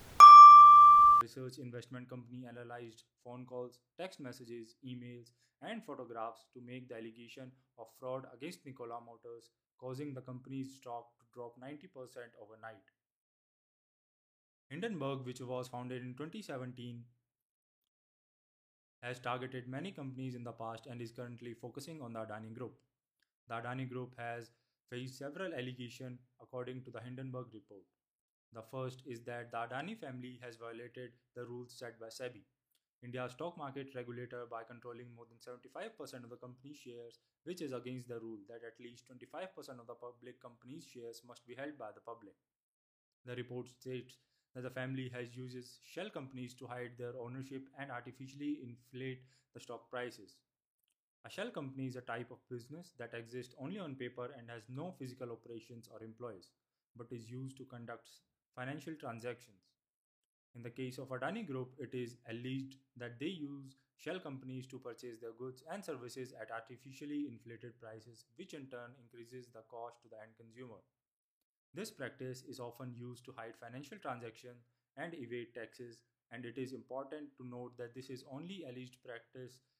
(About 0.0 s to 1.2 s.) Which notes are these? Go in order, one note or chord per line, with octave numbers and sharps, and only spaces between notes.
D6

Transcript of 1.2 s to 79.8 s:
research investment company analyzed phone calls, text messages, emails, and photographs to make the allegation of fraud against Nikola Motors, causing the company's stock to drop 90% overnight. Hindenburg, which was founded in 2017, has targeted many companies in the past and is currently focusing on the Adani Group. The Adani Group has faced several allegations according to the Hindenburg report. The first is that the Adani family has violated the rules set by SEBI, India's stock market regulator, by controlling more than 75% of the company's shares, which is against the rule that at least 25% of the public company's shares must be held by the public. The report states that the family has uses shell companies to hide their ownership and artificially inflate the stock prices. A shell company is a type of business that exists only on paper and has no physical operations or employees, but is used to conduct financial transactions. In the case of Adani Group, it is alleged that they use shell companies to purchase their goods and services at artificially inflated prices, which in turn increases the cost to the end consumer. This practice is often used to hide financial transactions and evade taxes, and it is important to note that this is only alleged practice